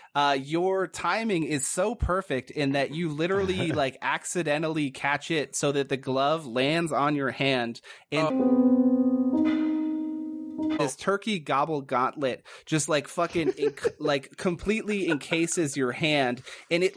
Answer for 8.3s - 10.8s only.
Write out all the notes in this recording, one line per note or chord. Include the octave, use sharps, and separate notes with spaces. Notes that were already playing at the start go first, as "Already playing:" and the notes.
Already playing: C4
B3
D#4
D#4